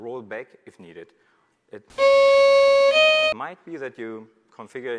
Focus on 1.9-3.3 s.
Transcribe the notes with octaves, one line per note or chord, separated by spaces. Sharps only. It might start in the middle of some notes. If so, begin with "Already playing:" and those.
C#5
D#5